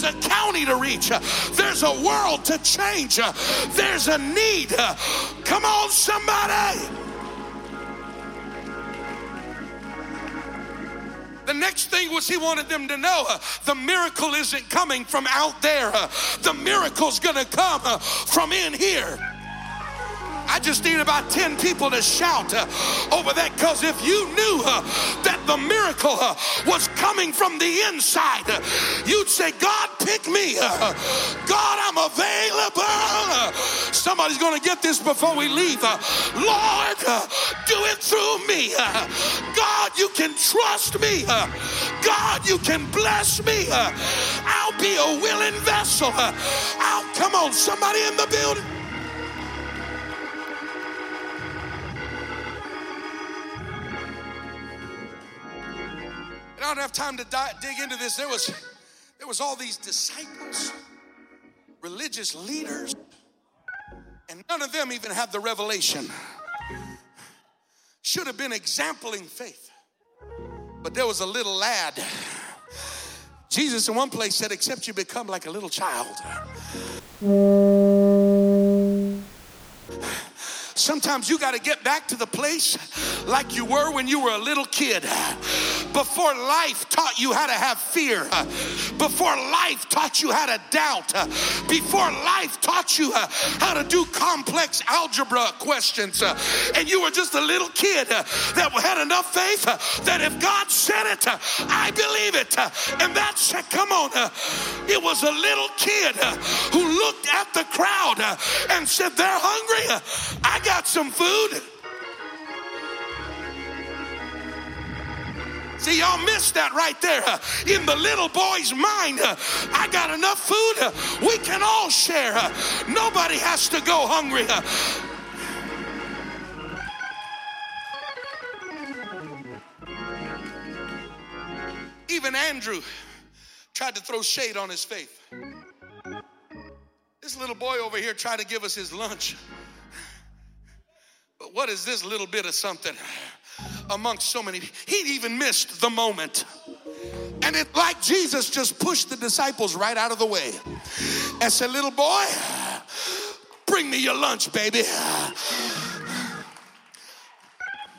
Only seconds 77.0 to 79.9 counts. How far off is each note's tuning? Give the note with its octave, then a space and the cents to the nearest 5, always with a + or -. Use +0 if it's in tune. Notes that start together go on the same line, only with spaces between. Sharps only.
G3 +30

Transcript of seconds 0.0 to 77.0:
a county to reach, there's a world to change, there's a need. Come on, somebody. The next thing was he wanted them to know uh, the miracle isn't coming from out there. Uh, the miracle's gonna come uh, from in here. I just need about 10 people to shout uh, over that because if you knew uh, that the miracle uh, was coming from the inside, uh, you'd say, God, pick me. Uh, God, I'm available. Somebody's going to get this before we leave. Uh, Lord, do it through me. God, you can trust me. God, you can bless me. I'll be a willing vessel. I'll come on, somebody in the building. I don't have time to di- dig into this. There was, there was all these disciples, religious leaders, and none of them even had the revelation. Should have been exempling faith. But there was a little lad. Jesus in one place said, except you become like a little child.